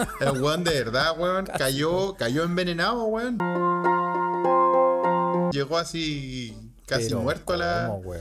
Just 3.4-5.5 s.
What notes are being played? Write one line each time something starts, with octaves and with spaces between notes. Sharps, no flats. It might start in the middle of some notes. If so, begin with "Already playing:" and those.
Already playing: F3 F5 A#5
F4
F4 F5 A#5
F4
A#5
C4 G#5 C6
C4
F3 F5 A#5
F3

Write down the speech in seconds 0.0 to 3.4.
el weón de verdad, weón, cayó, cayó envenenado, weón.